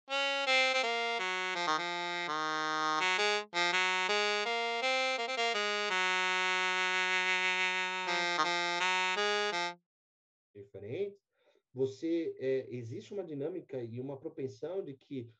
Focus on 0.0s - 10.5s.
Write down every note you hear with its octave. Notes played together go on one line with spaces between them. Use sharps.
C#4
C4
C4
A#3
F#3
F3
D#3
F3
D#3
F#3
G#3
F3
F#3
G#3
A#3
C4
A#3
C4
A#3
G#3
F#3
F3
D#3
F3
F#3
G#3
F3